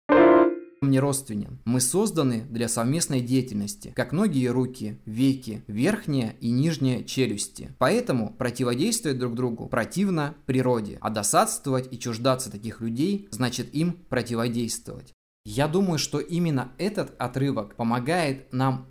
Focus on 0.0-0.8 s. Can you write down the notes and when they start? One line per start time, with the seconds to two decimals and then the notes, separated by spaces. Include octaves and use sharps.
0.09 D4
0.12 C5
0.14 A#4
0.17 F4
0.20 E4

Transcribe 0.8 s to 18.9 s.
мне родственен. Мы созданы для совместной деятельности, как ноги и руки, веки, верхняя и нижняя челюсти. Поэтому противодействовать друг другу противно природе, а досадствовать и чуждаться таких людей значит им противодействовать. Я думаю, что именно этот отрывок помогает нам